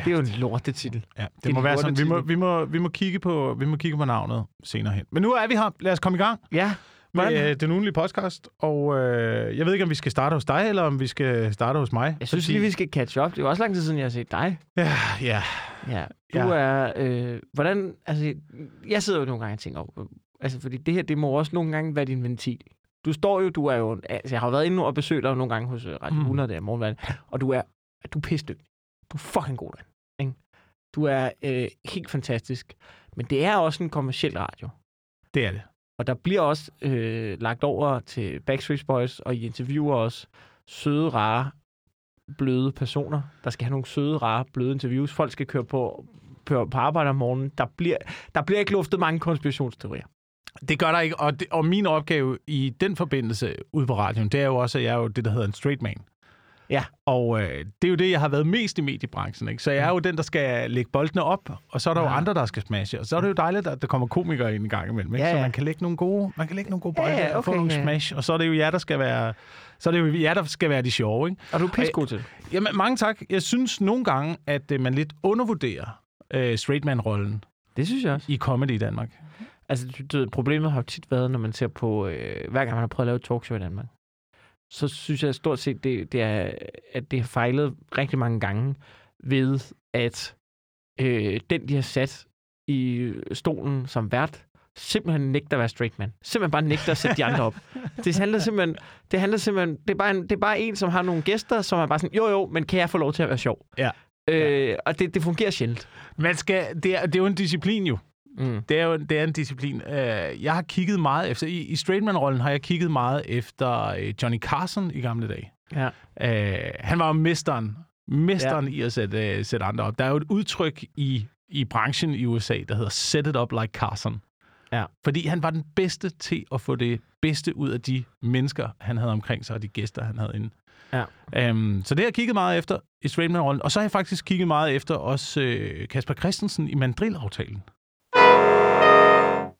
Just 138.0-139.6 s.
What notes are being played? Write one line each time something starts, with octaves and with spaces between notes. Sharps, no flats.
F#2 C#3 E3 G#3 B4
D#5